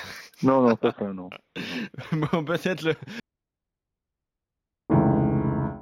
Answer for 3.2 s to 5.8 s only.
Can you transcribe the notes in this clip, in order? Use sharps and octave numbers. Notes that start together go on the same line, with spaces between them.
F1 C#2 E3